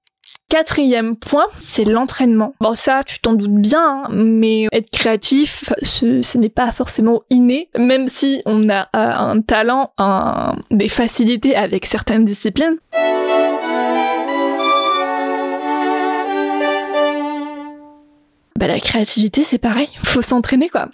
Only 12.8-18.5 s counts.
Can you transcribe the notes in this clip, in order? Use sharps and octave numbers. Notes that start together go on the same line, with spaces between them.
B3 D4 F#4 A4 E5
E5
B3 E4 A4 F#5
G5
C#4 E4 G4 B5
D6
C#4 F#4 A4
D4 F#4 A4
D4 G4 G5
D5
D4 D5